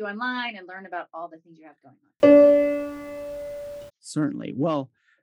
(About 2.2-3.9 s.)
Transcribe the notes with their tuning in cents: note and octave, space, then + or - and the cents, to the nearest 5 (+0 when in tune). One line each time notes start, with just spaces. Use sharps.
D4 -25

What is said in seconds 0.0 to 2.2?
you online and learn about all the things you have going on?